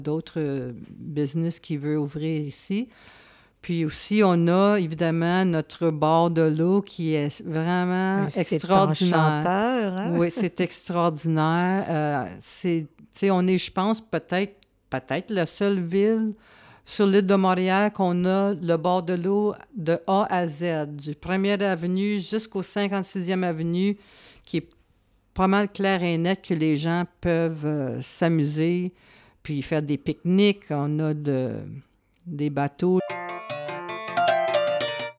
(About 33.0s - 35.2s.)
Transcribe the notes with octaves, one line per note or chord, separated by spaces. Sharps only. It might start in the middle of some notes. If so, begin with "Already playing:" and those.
Already playing: D5 F5
F3
A3
D3
F3
A3
F3
F5
F3 E5 G5
F3
D5 F5
D3
A#4 D5
D3
A#4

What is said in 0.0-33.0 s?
d'autres euh, business qui veulent ouvrir ici. Puis aussi, on a évidemment notre bord de l'eau qui est vraiment extraordinaire. Hein? Oui, c'est extraordinaire. Euh, c'est, on est, je pense, peut-être, peut-être la seule ville sur l'île de Montréal qu'on a le bord de l'eau de A à Z, du 1er avenue jusqu'au 56e avenue, qui est pas mal clair et net que les gens peuvent euh, s'amuser, puis faire des pique-niques. On a de des bateaux,